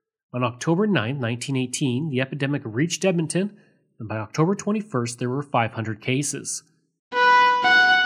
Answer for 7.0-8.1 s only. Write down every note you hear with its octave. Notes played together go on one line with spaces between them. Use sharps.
B4
F#5